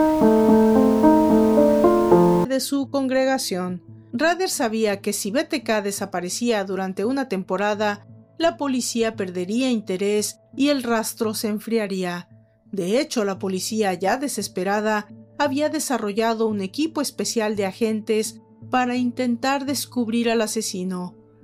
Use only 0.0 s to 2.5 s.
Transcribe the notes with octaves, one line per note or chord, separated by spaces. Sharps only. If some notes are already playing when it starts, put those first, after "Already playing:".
Already playing: D#4
A3
A3
C4
D#4
A3
D4
F4
F3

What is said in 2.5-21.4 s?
de su congregación. Rader sabía que si BTK desaparecía durante una temporada, la policía perdería interés y el rastro se enfriaría. De hecho, la policía, ya desesperada, había desarrollado un equipo especial de agentes para intentar descubrir al asesino.